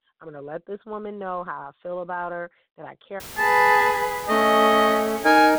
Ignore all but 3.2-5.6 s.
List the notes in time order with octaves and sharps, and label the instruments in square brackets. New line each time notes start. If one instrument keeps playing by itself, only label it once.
[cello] G#4 B4 [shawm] A5
[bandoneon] A3 [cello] C#4 [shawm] D#5
[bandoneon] D#4 A#4 [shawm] G#5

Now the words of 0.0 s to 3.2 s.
I'm going to let this woman know how I feel about her, that I care